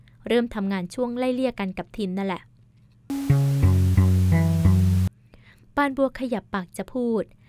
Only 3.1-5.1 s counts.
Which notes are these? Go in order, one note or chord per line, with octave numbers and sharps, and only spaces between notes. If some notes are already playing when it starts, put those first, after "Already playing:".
Already playing: C#4
C#3
F#2
F#2
E3
F#2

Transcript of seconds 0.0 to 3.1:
เริ่มทำงานช่วงไล่เลี่ยกันกับทิมนั่นแหละ